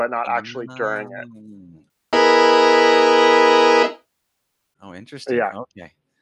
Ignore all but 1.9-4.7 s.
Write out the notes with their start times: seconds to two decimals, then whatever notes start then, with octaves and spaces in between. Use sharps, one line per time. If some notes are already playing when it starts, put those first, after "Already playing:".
2.13 B3 E4 G#4 A#4 D#5